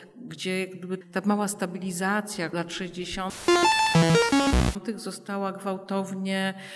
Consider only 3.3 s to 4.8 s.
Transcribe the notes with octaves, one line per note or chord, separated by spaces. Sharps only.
F4
A5
E3
A#4
C#4
B1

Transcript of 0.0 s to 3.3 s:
gdzie jakby ta mała stabilizacja lat 60.